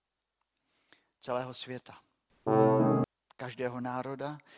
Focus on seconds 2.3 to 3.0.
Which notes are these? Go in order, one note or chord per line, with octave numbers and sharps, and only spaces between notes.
A2 C3
D#3 G#3 C#4 G#4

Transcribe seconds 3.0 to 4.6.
každého národa,